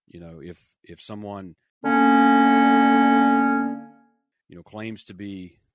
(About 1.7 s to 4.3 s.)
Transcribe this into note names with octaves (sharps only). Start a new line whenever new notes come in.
D3 A#3 B3 C#4